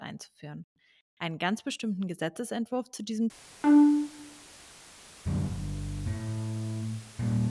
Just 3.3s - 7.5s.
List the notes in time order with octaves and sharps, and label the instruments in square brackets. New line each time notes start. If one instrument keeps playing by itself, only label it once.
[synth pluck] D4
[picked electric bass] F#2 D3 F#3 G3
G1
A2
A#2 G3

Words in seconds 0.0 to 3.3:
einzuführen. Einen ganz bestimmten Gesetzesentwurf zu diesem